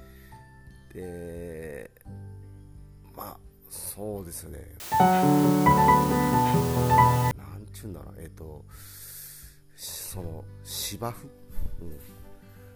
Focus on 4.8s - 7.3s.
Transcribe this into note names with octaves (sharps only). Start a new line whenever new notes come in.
A5
F#3 F#5
D3
F#3
D2 B5
A5
B3 B5
B3
B2 A5
E2
B2
A5
B2 B5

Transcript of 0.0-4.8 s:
でまあそうですね。